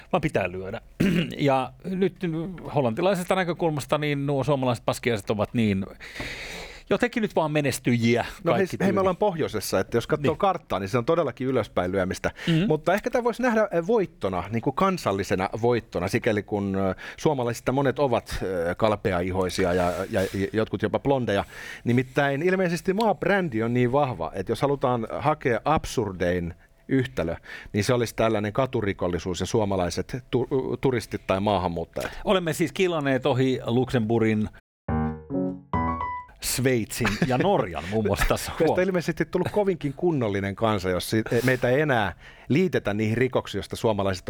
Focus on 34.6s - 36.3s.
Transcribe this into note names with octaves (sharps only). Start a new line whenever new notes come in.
D#2
C#3 F#3
E2 B5
C#6
B5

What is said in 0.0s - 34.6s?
vaan pitää lyödä. Ja nyt hollantilaisesta näkökulmasta niin nuo suomalaiset paskiaiset ovat niin jotenkin nyt vaan menestyjiä. No hei, hei, me ollaan pohjoisessa, että jos katsoo niin. karttaa, niin se on todellakin ylöspäin lyömistä. Mm-hmm. Mutta ehkä tämä voisi nähdä eh, voittona, niin kuin kansallisena voittona, sikäli kun eh, suomalaisista monet ovat eh, kalpeaihoisia ja, ja jotkut jopa blondeja. Nimittäin ilmeisesti maabrändi on niin vahva, että jos halutaan hakea absurdein yhtälö, niin se olisi tällainen katurikollisuus ja suomalaiset tu- turistit tai maahanmuuttajat. Olemme siis kilanneet ohi Luxemburgin,